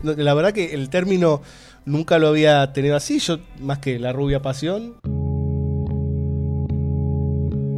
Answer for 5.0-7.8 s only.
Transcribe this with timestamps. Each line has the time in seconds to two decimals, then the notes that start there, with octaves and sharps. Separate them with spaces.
5.04 E2 C#3 G#3
5.87 E2 C#3 G#3
6.70 E2 C#3 G#3
7.52 C#3 G#3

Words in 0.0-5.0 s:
no, la verdad que el término nunca lo había tenido así, yo más que la rubia pasión